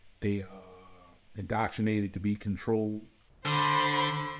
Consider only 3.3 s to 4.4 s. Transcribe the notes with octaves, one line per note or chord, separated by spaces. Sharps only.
D3 C5 B5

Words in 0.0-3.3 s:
they are indoctrinated to be controlled